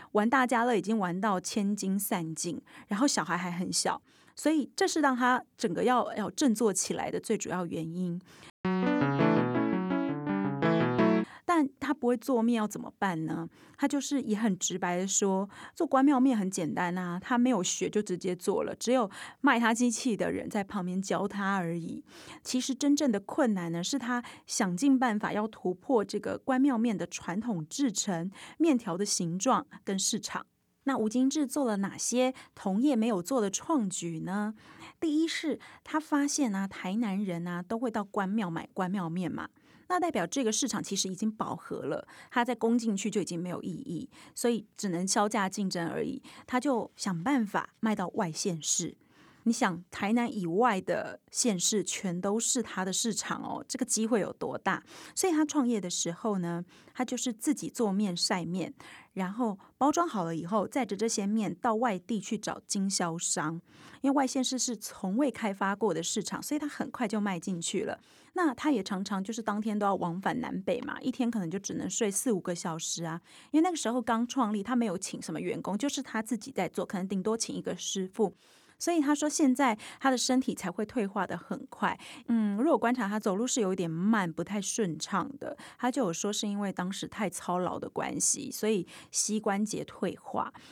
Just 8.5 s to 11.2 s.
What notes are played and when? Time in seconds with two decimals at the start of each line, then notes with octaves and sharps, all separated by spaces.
8.65 F#3
8.83 B3 D4
9.01 C#3
9.19 E3 A3 D4
9.36 B2
9.55 A3 C#4 E4
9.73 F#3
9.90 C#4 E4
10.09 D3
10.27 G3 D4
10.44 C#3
10.62 E3 A3 E4
10.80 B2
10.98 F#3 A3 E4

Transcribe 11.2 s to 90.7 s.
但他不会做面要怎么办呢？他就是也很直白的说，做关庙面很简单啊，他没有学就直接做了，只有卖他机器的人在旁边教他而已。其实真正的困难呢，是他想尽办法要突破这个关庙面的传统制程、面条的形状跟市场。那吴金志做了哪些同业没有做的创举呢？第一是他发现啊，台南人啊都会到关庙买关庙面嘛。那代表这个市场其实已经饱和了，它再攻进去就已经没有意义，所以只能削价竞争而已。他就想办法卖到外县市。你想，台南以外的县市全都是他的市场哦，这个机会有多大？所以他创业的时候呢，他就是自己做面晒面，然后包装好了以后，载着这些面到外地去找经销商。因为外县市是从未开发过的市场，所以他很快就卖进去了。那他也常常就是当天都要往返南北嘛，一天可能就只能睡四五个小时啊。因为那个时候刚创立，他没有请什么员工，就是他自己在做，可能顶多请一个师傅。所以他说，现在他的身体才会退化的很快。嗯，如果观察他走路是有点慢，不太顺畅的。他就有说是因为当时太操劳的关系，所以膝关节退化。